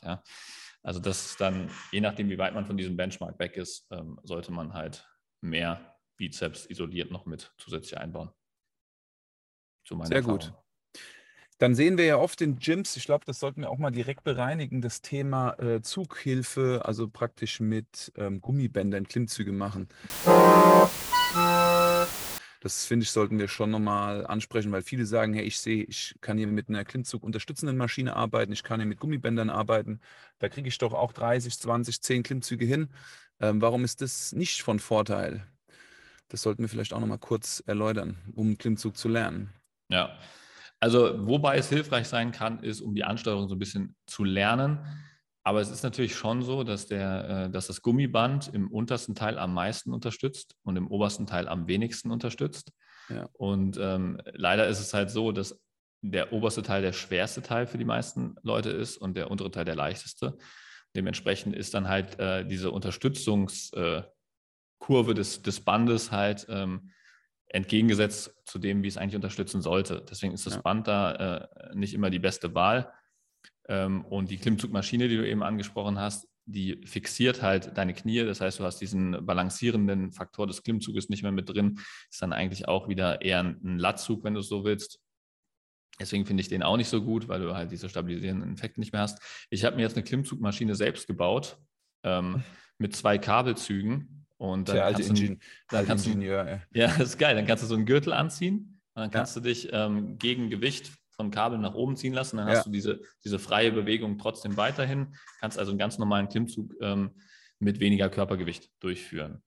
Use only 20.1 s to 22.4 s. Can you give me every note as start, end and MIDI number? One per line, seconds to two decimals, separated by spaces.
20.26 20.83 51
20.26 20.83 53
20.26 20.83 54
20.26 20.83 56
21.13 21.30 83
21.13 21.30 90
21.35 22.03 53
21.35 22.03 88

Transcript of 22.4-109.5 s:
Das finde ich, sollten wir schon nochmal ansprechen, weil viele sagen, hey, ich sehe, ich kann hier mit einer Klimmzug unterstützenden Maschine arbeiten, ich kann hier mit Gummibändern arbeiten, da kriege ich doch auch 30, 20, 10 Klimmzüge hin. Ähm, warum ist das nicht von Vorteil? Das sollten wir vielleicht auch nochmal kurz erläutern, um Klimmzug zu lernen. Ja, also wobei es hilfreich sein kann, ist, um die Ansteuerung so ein bisschen zu lernen. Aber es ist natürlich schon so, dass, der, äh, dass das Gummiband im untersten Teil am meisten unterstützt und im obersten Teil am wenigsten unterstützt. Ja. Und ähm, leider ist es halt so, dass der oberste Teil der schwerste Teil für die meisten Leute ist und der untere Teil der leichteste. Dementsprechend ist dann halt äh, diese Unterstützungskurve äh, des, des Bandes halt ähm, entgegengesetzt zu dem, wie es eigentlich unterstützen sollte. Deswegen ist das ja. Band da äh, nicht immer die beste Wahl. Ähm, und die Klimmzugmaschine, die du eben angesprochen hast, die fixiert halt deine Knie. Das heißt, du hast diesen balancierenden Faktor des Klimmzuges nicht mehr mit drin. Ist dann eigentlich auch wieder eher ein Latzug, wenn du es so willst. Deswegen finde ich den auch nicht so gut, weil du halt diese stabilisierenden Effekte nicht mehr hast. Ich habe mir jetzt eine Klimmzugmaschine selbst gebaut ähm, mit zwei Kabelzügen und dann Der alte, Ingen dann kannst Ingenieur. Du, ja, das ist geil. Dann kannst du so einen Gürtel anziehen und dann kannst ja. du dich ähm, gegen Gewicht von Kabeln nach oben ziehen lassen. Dann ja. hast du diese, diese freie Bewegung trotzdem weiterhin. Kannst also einen ganz normalen Klimmzug ähm, mit weniger Körpergewicht durchführen.